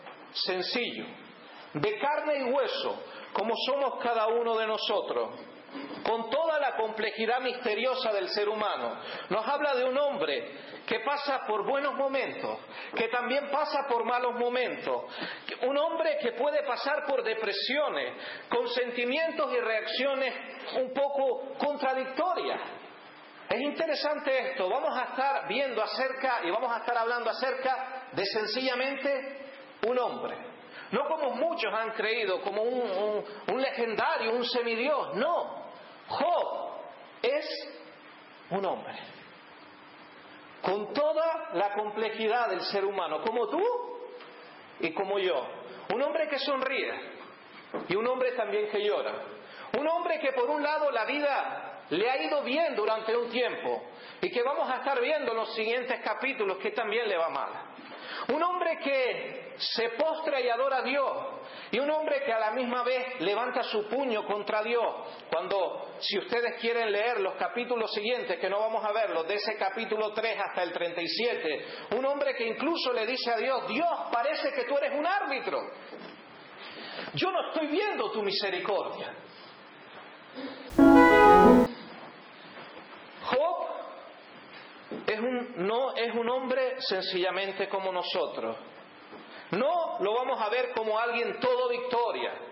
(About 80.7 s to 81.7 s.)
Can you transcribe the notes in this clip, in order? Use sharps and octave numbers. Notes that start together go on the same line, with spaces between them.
C#4 E4
B4
G#4
F#3
A3 B3